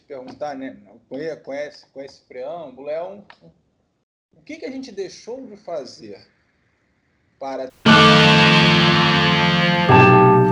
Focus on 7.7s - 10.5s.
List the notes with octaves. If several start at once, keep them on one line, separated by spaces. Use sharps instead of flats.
D#3 F3 A3 A4 D6 F#6
B1 C3 G4 G5 A5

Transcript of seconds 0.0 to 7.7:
perguntar, né? Com esse, com esse preâmbulo, é um, o que, que a gente deixou de fazer para